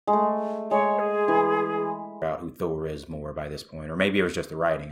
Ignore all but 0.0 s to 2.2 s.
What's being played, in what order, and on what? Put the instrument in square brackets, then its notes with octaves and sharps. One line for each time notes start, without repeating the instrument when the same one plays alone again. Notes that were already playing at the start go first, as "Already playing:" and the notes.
[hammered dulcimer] G#3
A3
[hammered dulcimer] G#3 [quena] C#5
[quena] G#4
[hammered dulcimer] E3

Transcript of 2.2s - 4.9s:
out who Thor is more by this point, or maybe it was just the writing.